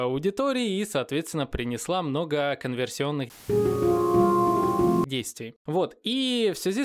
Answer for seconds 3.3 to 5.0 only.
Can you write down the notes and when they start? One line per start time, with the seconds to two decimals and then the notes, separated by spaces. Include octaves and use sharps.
3.48 A#2 G3 A#3 C#4 G#4
3.65 F#4
3.82 F4
4.14 B2 G3 A#3 F4
4.47 E4
4.56 G4
4.63 F#4
4.79 D3 F3 A3 C4 F4